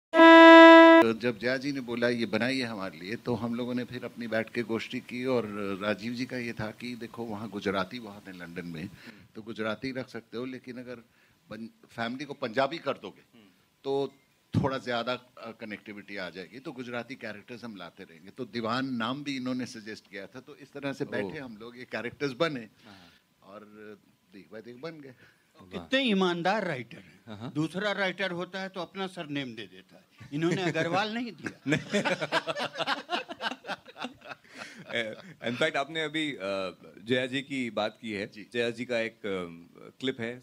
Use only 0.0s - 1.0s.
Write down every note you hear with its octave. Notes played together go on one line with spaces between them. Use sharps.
E4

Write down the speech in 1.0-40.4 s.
जब जया जी ने बोला ये बनाइए हमारे लिए तो हम लोगों ने फिर अपनी बैठ के गोष्ठी की और राजीव जी का ये था कि देखो वहाँ गुजराती बहुत है लंदन में तो गुजराती रख सकते हो लेकिन अगर फैमिली को पंजाबी कर दोगे तो थोड़ा ज़्यादा कनेक्टिविटी आ जाएगी तो गुजराती कैरेक्टर्स हम लाते रहेंगे। तो दीवान नाम भी इन्होंने सजेस्ट किया था तो इस तरह से बैठे हम लोग ये कैरेक्टर्स बने और देख भाई देख बन गए। कितने ईमानदार राइटर हैं। दूसरा राइटर होता है तो अपना सरनेम दे देता है। इन्होंने अग्रवाल नहीं दिया। इनफैक्ट आपने अभी जया जी की बात की है। जया जी का एक क्लिप है